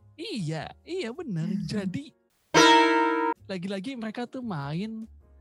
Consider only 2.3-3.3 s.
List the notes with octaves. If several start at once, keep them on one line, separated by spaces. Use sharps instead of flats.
D#4 E4 A#4